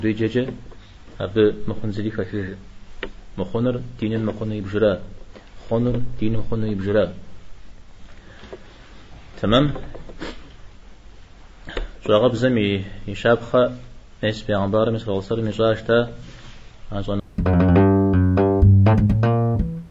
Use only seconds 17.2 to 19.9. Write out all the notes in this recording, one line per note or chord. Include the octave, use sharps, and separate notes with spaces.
F2
F#2
F2
F#2
F2
G2
F#2
G2
G2
A2
G#2
A2
A#2
E3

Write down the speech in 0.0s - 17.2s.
ريجا أبو مخن زلي خشج مخنر دين مخن يبجرا خنر دين مخن يبجرا تمام شغب زمي يشابخ ناس بيعنبار مثل غصر مجاشتا عشان